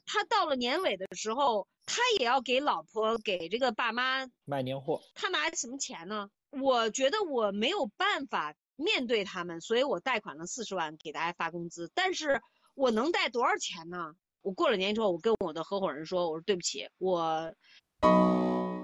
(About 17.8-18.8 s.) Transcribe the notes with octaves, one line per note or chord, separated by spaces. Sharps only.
B1 F#3 D#5 B5 C#6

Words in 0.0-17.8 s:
他到了年尾的时候，他也要给老婆、给这个爸妈买年货。他拿什么钱呢？我觉得我没有办法面对他们，所以我贷款了四十万给大家发工资。但是我能贷多少钱呢？我过了年之后，我跟我的合伙人说，我说对不起，我。